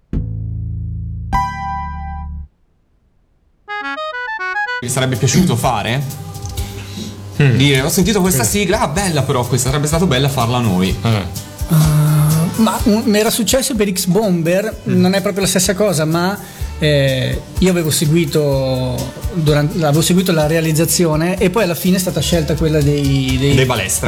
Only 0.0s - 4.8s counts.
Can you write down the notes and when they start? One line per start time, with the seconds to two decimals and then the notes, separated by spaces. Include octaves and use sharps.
0.13 A1 E2
1.33 D1 F3 G5 B5
3.69 G#4
3.83 C#4
3.97 D#5
4.13 B4
4.27 A5
4.40 F#4
4.55 G#5
4.67 B4